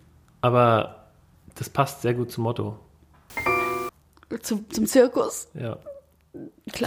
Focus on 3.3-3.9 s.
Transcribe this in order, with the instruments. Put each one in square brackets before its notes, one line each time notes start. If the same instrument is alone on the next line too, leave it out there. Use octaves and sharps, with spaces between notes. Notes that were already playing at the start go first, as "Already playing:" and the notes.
[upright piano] C7
[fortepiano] B2 B3 F4 [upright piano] D6 D7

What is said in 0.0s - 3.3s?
Aber das passt sehr gut zum Motto.